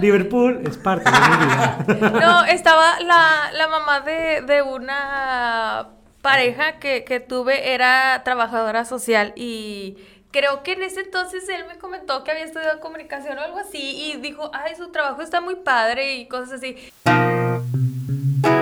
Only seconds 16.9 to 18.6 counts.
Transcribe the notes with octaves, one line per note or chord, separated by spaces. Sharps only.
B2 F3 A#3 D#4
C3
C#3
F#3 B3 E4 G#4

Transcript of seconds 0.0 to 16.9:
Liverpool es parte de mi vida. No, estaba la, la mamá de, de una pareja que, que tuve, era trabajadora social y creo que en ese entonces él me comentó que había estudiado comunicación o algo así y dijo, ay, su trabajo está muy padre y cosas así.